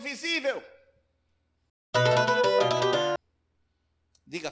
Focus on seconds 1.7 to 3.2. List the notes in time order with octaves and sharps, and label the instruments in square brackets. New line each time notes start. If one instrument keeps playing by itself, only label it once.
[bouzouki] B2 B4
A4
A3
B4
B3 B4
G3 B4
B2 F4
E4
B3
G4
D3 F4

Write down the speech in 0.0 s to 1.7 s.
visível.